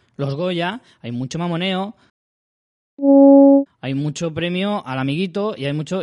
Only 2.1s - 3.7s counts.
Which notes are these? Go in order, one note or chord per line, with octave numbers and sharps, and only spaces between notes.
C#4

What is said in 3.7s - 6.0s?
hay mucho premio al amiguito y hay mucho...